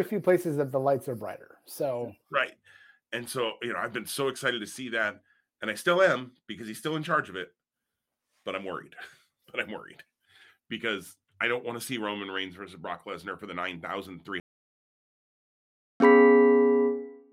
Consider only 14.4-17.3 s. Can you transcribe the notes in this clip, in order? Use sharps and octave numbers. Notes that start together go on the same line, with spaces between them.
B3 C#4 G#4 B5 B6